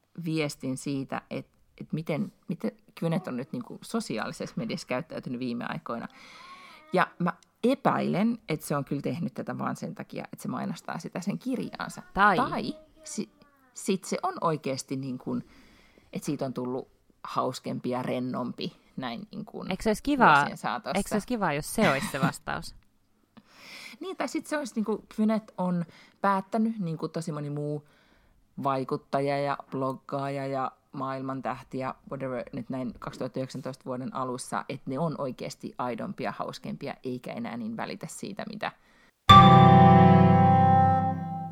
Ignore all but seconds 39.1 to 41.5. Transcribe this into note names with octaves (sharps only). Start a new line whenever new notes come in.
G2 C3 E3 F#3 G3 C4 D6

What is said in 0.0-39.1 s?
viestin siitä, että et miten, miten Kvynet on nyt niin kuin sosiaalisessa mediassa käyttäytynyt viime aikoina. Ja mä epäilen, että se on kyllä tehnyt tätä vaan sen takia, että se mainostaa sitä sen kirjaansa. Tai- tai si, sitten se on oikeasti niin kuin, että siitä on tullut hauskempi ja rennompi näin niin kuin Eikö se olisi kivaa, eikö se olisi kivaa, jos se olisi se vastaus? Niin, tai sitten se olisi, niin kuin Kvynet on päättänyt, niin kuin tosi moni muu vaikuttaja ja bloggaaja ja maailman tähti ja whatever nyt näin 2019 vuoden alussa, että ne on oikeasti aidompia, hauskempia, eikä enää niin välitä siitä, mitä,